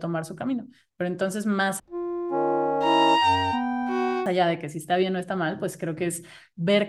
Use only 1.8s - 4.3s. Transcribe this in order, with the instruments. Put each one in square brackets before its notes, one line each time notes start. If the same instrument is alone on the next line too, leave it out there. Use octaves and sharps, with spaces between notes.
[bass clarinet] F4
[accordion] D#3 C#4
[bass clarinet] E4 [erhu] A#5
[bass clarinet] F#2 [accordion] G5
[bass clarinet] B3
[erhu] F#4